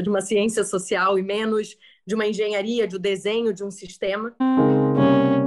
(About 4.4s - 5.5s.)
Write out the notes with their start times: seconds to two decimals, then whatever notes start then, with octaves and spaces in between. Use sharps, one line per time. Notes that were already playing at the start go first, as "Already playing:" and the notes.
Already playing: C4
4.57 C#3 G#3 D#4 A#4
4.96 C3 G3 A#3 C#4